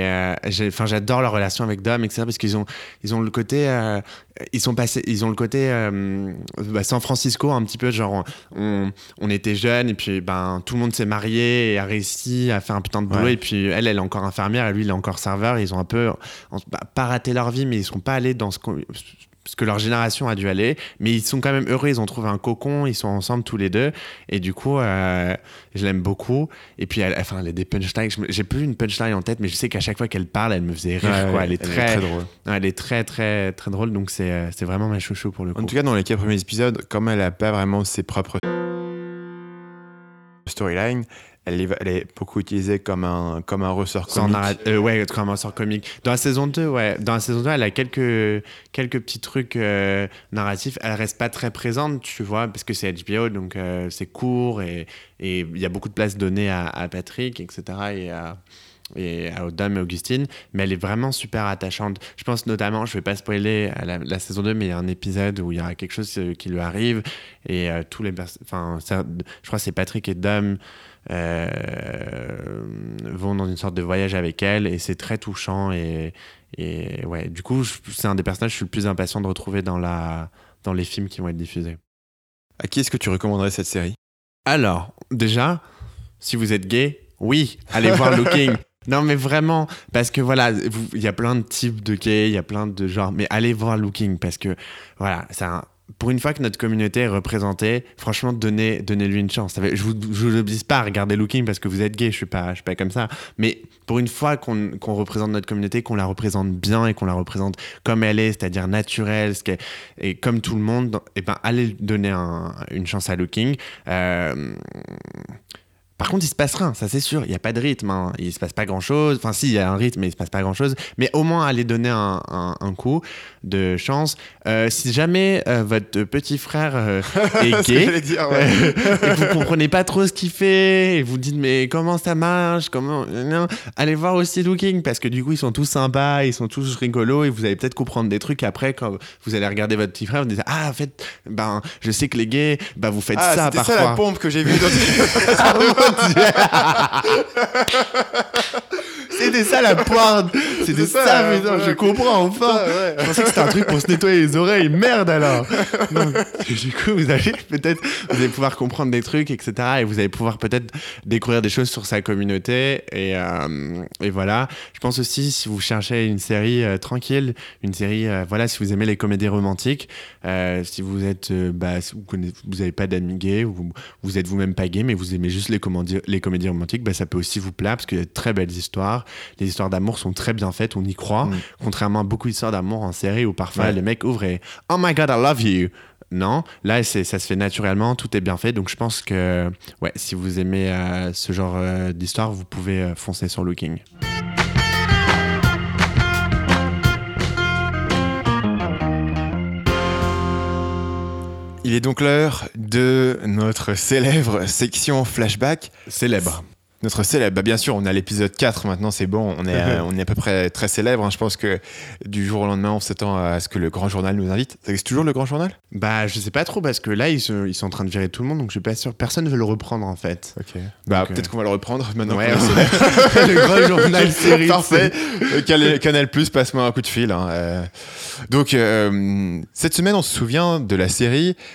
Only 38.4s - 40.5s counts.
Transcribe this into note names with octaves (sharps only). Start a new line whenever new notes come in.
F3 B3